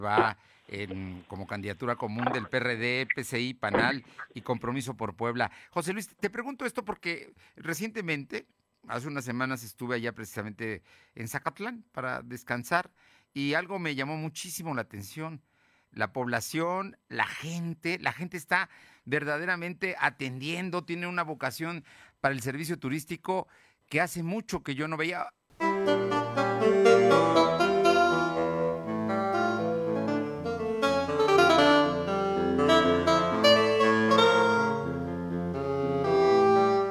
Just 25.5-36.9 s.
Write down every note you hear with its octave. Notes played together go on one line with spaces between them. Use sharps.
G3 E4
A#2 D4
A#2 D4
G3 C#4
G3 A3
A#2 A#3
E3 C#4
E2 E4
G3 F4
E2 F4
E3
E2
E3
A2
G3
A2 F4
E3
A2
C#4
D3 D4
F2
A#3
A3
F2 C#4
D3
A4
F2 G4
F4
E4
D3 D4
F2
G3
F2
D3
E4
F2
F3 E4
A2
D5
A3
A2 C#5
F3
C#5
A#4
A2
C#3
F2
F3
F2
C#3
F2
E3 G4
A2
G3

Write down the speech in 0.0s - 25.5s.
va en, como candidatura común del PRD, PCI, PANAL y Compromiso por Puebla. José Luis, te pregunto esto porque recientemente, hace unas semanas estuve allá precisamente en Zacatlán para descansar y algo me llamó muchísimo la atención. La población, la gente, la gente está verdaderamente atendiendo, tiene una vocación para el servicio turístico que hace mucho que yo no veía